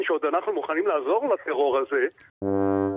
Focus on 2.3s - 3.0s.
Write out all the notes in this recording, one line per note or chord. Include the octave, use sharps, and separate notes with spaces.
G2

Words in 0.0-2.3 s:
שעוד אנחנו מוכנים לעזור לטרור הזה,